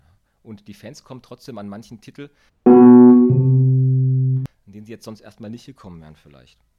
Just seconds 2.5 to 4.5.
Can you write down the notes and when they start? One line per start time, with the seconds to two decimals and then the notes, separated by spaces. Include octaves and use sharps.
2.66 B3 F#4
3.30 C3